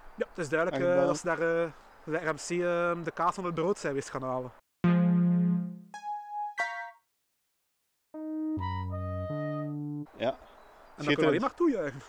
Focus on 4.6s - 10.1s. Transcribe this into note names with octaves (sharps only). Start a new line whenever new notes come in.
F3 G#3
G#5
F5 A#5 C#6 G6 B6
D#4
F#2 A#5 B5
D#5
D3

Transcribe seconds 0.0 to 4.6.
Ja, het is duidelijk eh, dat ze daar eh, de RMC eh, de kaas van het brood zijn wist gaan halen.